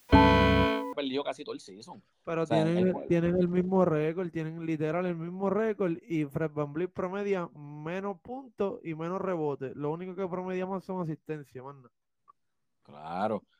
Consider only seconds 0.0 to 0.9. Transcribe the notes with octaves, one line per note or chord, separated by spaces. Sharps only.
C#2 G2 F#3 A3 C#4 B4 A5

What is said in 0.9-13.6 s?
perdido casi todo el season. Pero O sea, tienen, el- tienen el mismo récord, tienen literal el mismo récord y Fred Van promedia menos puntos y menos rebotes. Lo único que promedia más son asistencias, manda. Claro,